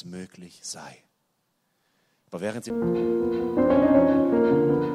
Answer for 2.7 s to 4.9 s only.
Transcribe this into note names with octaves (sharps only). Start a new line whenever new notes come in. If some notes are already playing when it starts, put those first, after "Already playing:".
Already playing: A#3
F3
A#3
B3
B3
C4 D4 C5
C#4 C#5
D4
D#4 D#5
F3 C#4 C#5
F3
A#3 A#4
D3
B3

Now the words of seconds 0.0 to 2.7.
möglich sei. Aber während sie